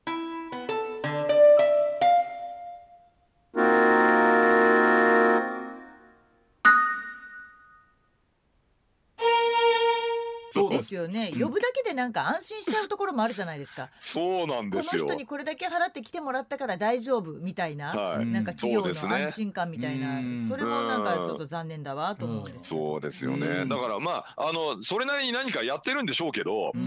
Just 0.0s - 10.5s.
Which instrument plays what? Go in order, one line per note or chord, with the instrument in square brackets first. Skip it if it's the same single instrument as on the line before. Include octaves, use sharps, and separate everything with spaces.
[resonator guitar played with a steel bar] E4
B3
A4
D3
D5
E5
F5
[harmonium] A#3 C4 D#4 F4 F#4 A#4
[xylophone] D#6 F#6 A#6
[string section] A#4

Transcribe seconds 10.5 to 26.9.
そうですよね、呼ぶだけでなんか安心しちゃうところもあるじゃないですか。そうなんですよ。この人にこれだけ払って来てもらったから大丈夫みたいな、はい、なんか企業の安心感みたいな、そそれもなんかちょっと残念だわと思うんです、そうですよね、だからまああのそれなりに何かやってるんでしょうけど、